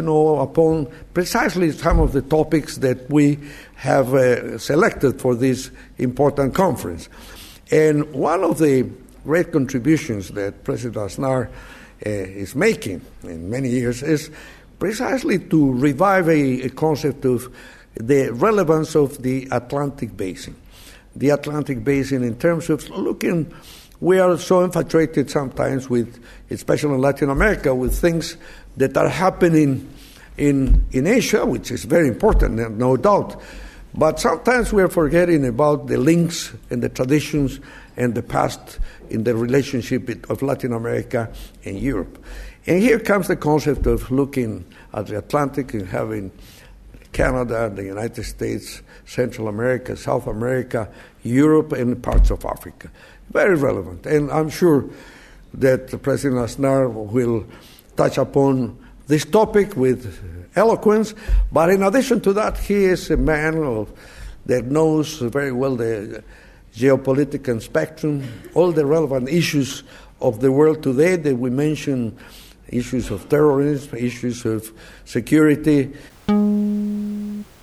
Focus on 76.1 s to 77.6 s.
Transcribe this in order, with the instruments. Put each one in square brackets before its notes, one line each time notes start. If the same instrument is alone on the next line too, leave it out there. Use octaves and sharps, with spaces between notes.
[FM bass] G#3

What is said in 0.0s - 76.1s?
know, upon precisely some of the topics that we have uh, selected for this important conference. And one of the great contributions that President Aznar Uh, is making in many years is precisely to revive a, a concept of the relevance of the Atlantic Basin. The Atlantic Basin, in terms of looking we are so infatuated sometimes with, especially in Latin America, with things that are happening in, in Asia, which is very important, no doubt. But sometimes we are forgetting about the links and the traditions and the past in the relationship of Latin America and Europe. And here comes the concept of looking at the Atlantic and having Canada, the United States, Central America, South America, Europe, and parts of Africa. Very relevant. And I'm sure that President Aznar will touch upon this topic with eloquence. But in addition to that, he is a man of, that knows very well the geopolitical spectrum, all the relevant issues of the world today that we mentioned issues of terrorism, issues of security,